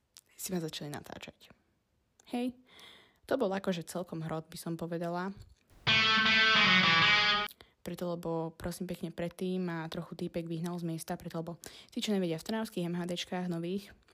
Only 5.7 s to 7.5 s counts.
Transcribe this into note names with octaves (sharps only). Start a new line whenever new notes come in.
A3
A3
G#3
F#3
E3
G#3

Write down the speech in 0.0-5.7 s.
si ma začali natáčať. Hej, to bol akože celkom hrot, by som povedala,